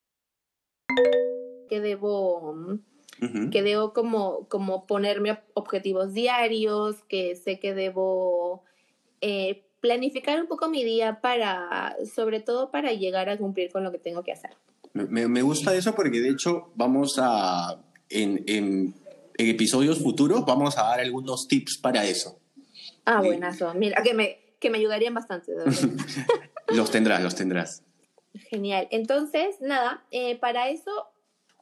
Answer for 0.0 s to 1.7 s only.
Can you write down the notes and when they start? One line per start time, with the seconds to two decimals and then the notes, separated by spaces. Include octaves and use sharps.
0.90 C4
0.97 B4
1.05 D5
1.13 B4